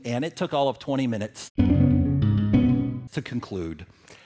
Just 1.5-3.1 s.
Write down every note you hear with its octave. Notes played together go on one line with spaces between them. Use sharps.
F#2 B3 C#4
C4 D4
C#3
B3 C#4
F2
C#3
G#2
G#2
B2 B3 C#4
B2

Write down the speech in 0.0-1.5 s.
and it took all of 20 minutes